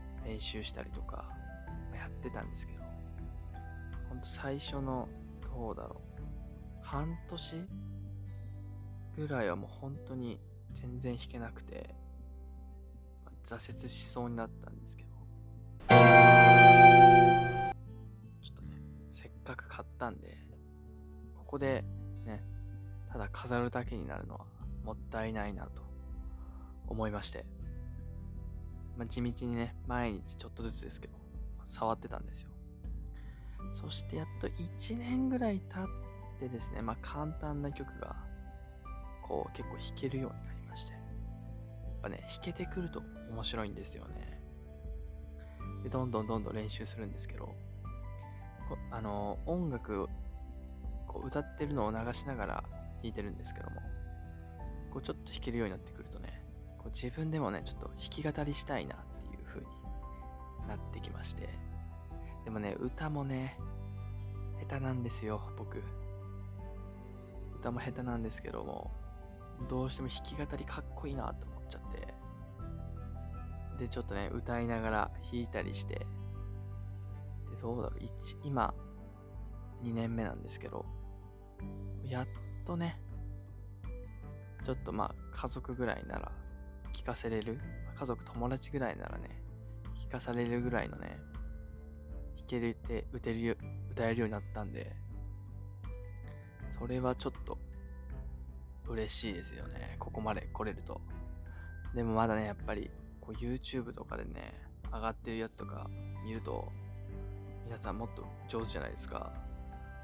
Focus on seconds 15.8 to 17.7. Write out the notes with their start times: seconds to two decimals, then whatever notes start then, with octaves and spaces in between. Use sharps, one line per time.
15.90 B2 F3 A#3 G5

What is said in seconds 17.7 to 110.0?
ちょっとね、せっかく買ったんで、ここでね、ただ飾るだけになるのはもったいないなと思いまして、まあ、地道にね、毎日ちょっとずつですけど、触ってたんですよ。そしてやっと1年ぐらい経ってですね、まあ簡単な曲が、こう結構弾けるようになりまして。やっぱね、弾けてくると面白いんですよね。で、どんどんどんどん練習するんですけど、あの、音楽こう歌ってるのを流しながら弾いてるんですけども、こうちょっと弾けるようになってくるとね、こう自分でもね、ちょっと弾き語りしたいなっていう風になってきまして、でもね、歌もね、下手なんですよ、僕。歌も下手なんですけども、どうしても弾き語りかっこいいなと思っ。ちゃって、で、ちょっとね、歌いながら弾いたりして、で、どうだろう、今、2年目なんですけど、やっとね、ちょっとまあ、家族ぐらいなら聞かせれる、家族友達ぐらいならね、聞かされるぐらいのね、弾けるって歌える歌えるようになったんで、それはちょっと嬉しいですよね。ここまで来れると。でもまだね、やっぱり こう YouTube とかでね、上がってるやつとか見ると、皆さんもっと上手じゃないですか。